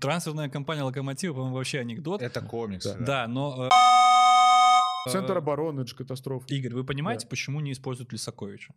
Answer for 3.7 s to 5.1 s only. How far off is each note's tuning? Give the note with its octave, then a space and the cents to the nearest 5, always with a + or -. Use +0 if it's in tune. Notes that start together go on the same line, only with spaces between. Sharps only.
F#5 +0 C6 +0 D#6 +0